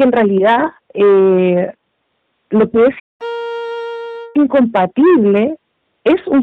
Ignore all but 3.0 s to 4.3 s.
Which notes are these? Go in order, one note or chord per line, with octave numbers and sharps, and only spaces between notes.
A#4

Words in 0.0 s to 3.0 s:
en realidad eh, lo que es